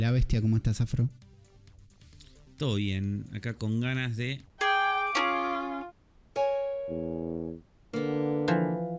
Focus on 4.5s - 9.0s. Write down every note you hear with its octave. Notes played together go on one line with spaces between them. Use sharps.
G#4 G5 D6
C#4 D#4 F4 G#4
A#4 C#5 G#5
E2
D3 A#3 B3
E3 F3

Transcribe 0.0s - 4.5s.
la bestia. ¿Cómo estás, Afro? Todo bien. Acá con ganas de